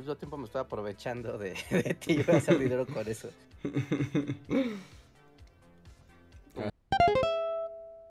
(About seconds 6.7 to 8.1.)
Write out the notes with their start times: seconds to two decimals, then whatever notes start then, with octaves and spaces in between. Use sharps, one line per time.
6.92 G5
7.00 F5
7.08 G#4
7.15 C5
7.23 E5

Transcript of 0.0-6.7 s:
mismo tiempo me estoy aprovechando de, de ti. Voy a hacer dinero con eso. Ah,